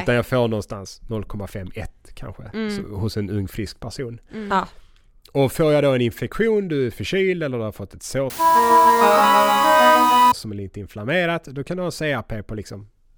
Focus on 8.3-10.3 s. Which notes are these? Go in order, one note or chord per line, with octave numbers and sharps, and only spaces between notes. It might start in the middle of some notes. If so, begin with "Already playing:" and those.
E4
A#3
E4
A#3
G#3 D#6
C#4 E6
B5 D#6
G#3
C#4
D#4
B3
B3
B3